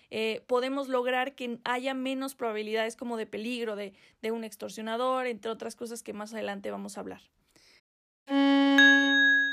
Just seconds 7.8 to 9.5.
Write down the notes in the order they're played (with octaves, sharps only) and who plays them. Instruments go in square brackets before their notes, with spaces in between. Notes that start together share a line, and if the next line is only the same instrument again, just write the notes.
[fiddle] C#4
[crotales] G#6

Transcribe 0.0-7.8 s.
eh, podemos lograr que haya menos probabilidades como de peligro de, de un extorsionador, entre otras cosas que más adelante vamos a hablar.